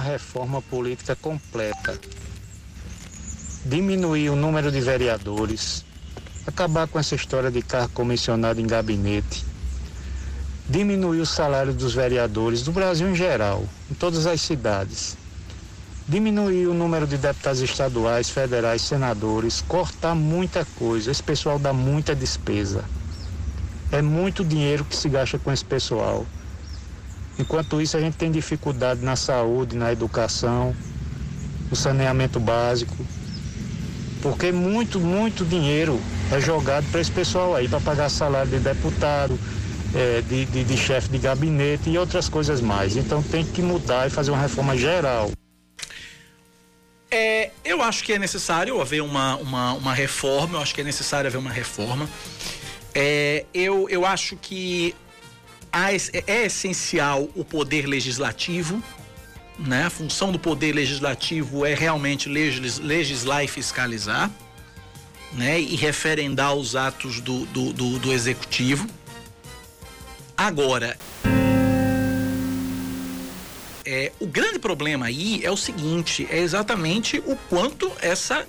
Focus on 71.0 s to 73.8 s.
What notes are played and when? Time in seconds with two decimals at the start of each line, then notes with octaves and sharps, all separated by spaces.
71.24 G#1 A2 C#3 F#3 C4